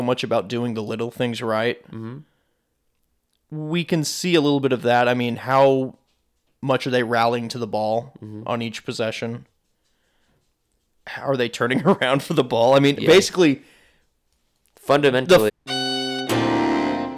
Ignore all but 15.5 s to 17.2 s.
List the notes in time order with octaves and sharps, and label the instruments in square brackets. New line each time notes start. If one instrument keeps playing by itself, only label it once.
[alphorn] C3 [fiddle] F#5
[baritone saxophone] D2 [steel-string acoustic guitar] A#2 F3 D#4 [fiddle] C4 [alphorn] E4